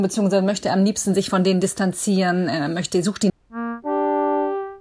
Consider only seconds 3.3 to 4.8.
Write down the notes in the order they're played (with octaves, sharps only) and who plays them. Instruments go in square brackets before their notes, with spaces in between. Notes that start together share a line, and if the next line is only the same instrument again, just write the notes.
[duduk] A#3
[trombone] D4 [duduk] G4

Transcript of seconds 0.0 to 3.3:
beziehungsweise möchte am liebsten sich von denen distanzieren, er möchte, sucht die